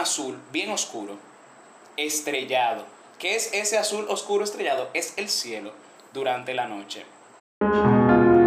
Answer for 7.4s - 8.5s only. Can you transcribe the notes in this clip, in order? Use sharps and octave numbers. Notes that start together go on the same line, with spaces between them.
G#3
B2
F4